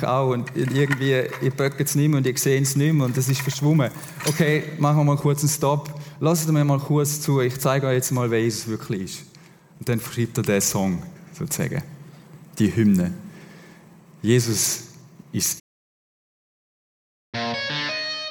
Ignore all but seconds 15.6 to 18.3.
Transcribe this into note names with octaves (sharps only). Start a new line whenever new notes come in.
A#2
C#5
D3
D#5